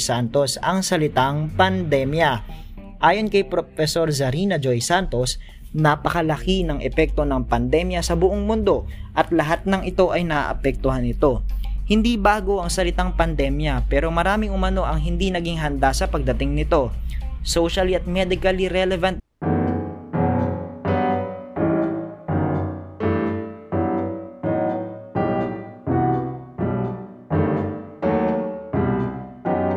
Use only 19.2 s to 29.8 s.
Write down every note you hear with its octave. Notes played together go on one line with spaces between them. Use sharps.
F#1 E2 D#3 A3
F#1 E2 B2 F#3
G2 F#3 B3
A1 A2 E3 G3 D#4
G1 F#2 D#3
G2 E3 A3
G2 F#3 B3 E4
A2 F#3 B3 D#4
B1 A2 G3 D#4 G4
C2 C3 E3 B3 F#4
B1 B2 G3
G1 G2 D#3 A3
D#2 D#3 F#3 A3
C2 B2 G3
F#2 F#3 B3 D#4 G4